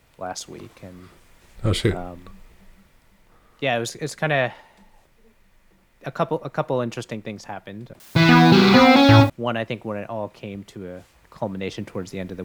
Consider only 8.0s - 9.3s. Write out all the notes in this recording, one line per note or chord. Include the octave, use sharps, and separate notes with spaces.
E3
B3
G3 F#4
B3 C4
C#4
A2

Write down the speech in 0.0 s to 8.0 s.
last week, and Oh shoot. um, yeah, it was it's kind of a couple a couple interesting things happened.